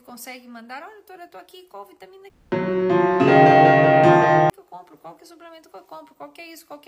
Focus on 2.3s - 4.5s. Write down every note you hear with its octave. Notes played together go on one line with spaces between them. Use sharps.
F#3
F3
C#3
D#3
D#3
D#3
D#3
F3
D#3